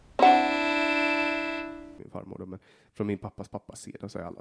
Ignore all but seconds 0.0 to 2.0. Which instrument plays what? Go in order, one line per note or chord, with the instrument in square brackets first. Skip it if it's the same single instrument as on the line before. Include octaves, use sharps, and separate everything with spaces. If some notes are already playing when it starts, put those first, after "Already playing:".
[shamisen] C4 F#5 [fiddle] D4 E4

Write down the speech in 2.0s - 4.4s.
min farmor. Då. Men från min pappas pappas sida så är alla...